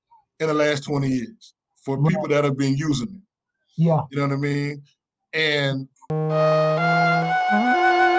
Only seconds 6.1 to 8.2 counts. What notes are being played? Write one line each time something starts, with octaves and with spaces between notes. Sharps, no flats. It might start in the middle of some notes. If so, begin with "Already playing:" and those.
Already playing: D#3
D#5
E3 F5
F#5
G#3
B3
F4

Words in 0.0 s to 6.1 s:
in the last 20 years for Right. people that have been using it. Yeah. You know what I mean? And